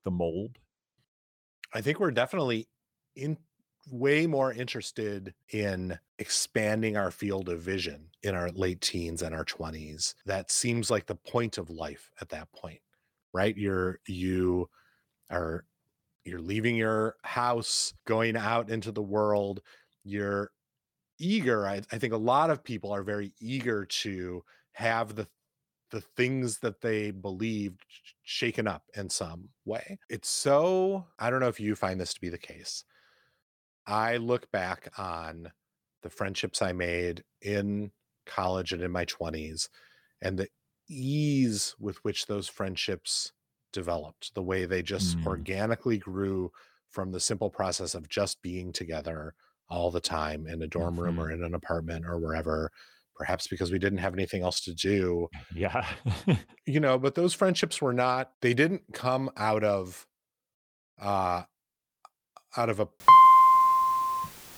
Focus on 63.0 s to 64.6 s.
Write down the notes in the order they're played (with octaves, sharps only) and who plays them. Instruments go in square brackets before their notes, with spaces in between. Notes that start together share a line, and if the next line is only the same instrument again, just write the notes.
[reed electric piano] C6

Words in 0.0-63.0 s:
the mold? I think we're definitely in way more interested in expanding our field of vision in our late teens and our 20s that seems like the point of life at that point right you're you are you're leaving your house going out into the world you're eager I, I think a lot of people are very eager to have the the things that they believed shaken up in some way. It's so, I don't know if you find this to be the case. I look back on the friendships I made in college and in my 20s and the ease with which those friendships developed, the way they just mm. organically grew from the simple process of just being together all the time in a dorm mm-hmm. room or in an apartment or wherever perhaps because we didn't have anything else to do yeah you know but those friendships were not they didn't come out of uh out of a